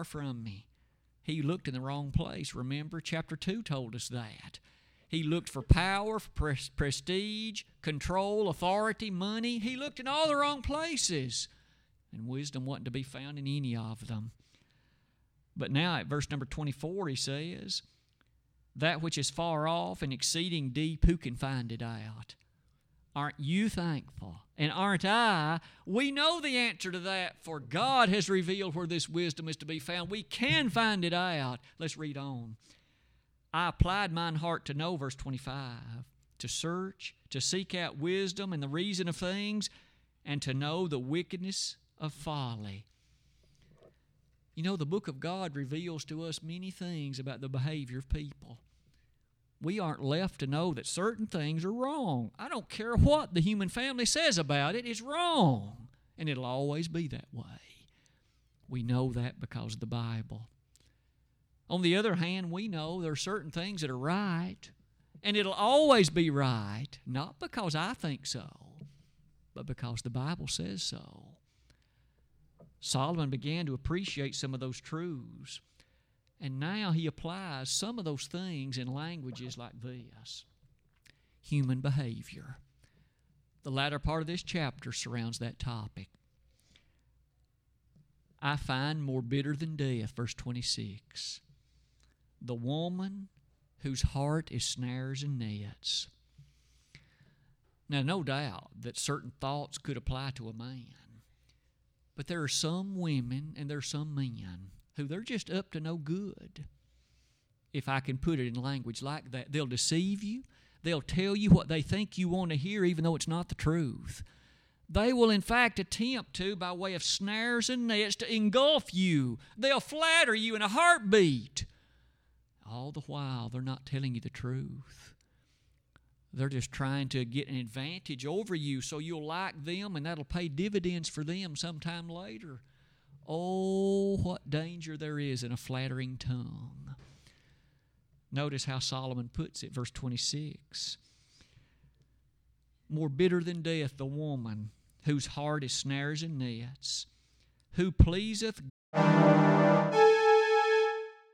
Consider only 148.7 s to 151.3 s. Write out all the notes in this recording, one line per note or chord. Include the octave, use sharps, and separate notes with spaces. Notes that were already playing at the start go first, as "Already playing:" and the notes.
D#3 E3 G3 D4
A4 G#5